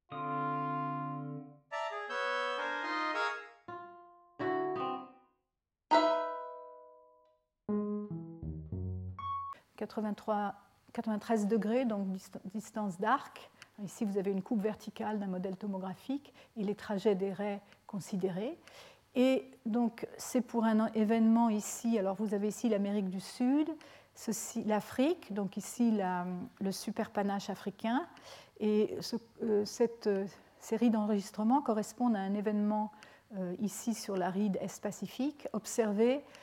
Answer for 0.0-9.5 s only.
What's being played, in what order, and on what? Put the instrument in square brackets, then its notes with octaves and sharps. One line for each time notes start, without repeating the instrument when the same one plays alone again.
[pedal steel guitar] D3 C4 D#6 [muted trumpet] F4
[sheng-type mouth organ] D5 E5 A5 A#5
G#4
B3 C#5 E6 G6
D4 A#4 C5 G#5
D#4 F4 D#5 C6
G#4 A#4 F5 C#6 D#6 E6
[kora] F4
D3 E4 F#4
B3 C4
[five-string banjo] D#4 B4 E5
[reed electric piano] G#3
E3
D#2
F#2
C#6